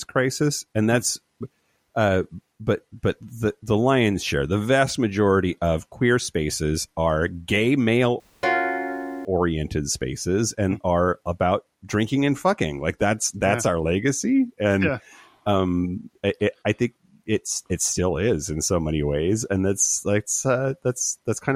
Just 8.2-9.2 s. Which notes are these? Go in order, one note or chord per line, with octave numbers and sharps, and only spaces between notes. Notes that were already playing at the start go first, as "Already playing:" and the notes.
C#4 F4 F#4 A#4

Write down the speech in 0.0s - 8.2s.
crisis, and that's, uh, but but the the lion's share, the vast majority of queer spaces are gay male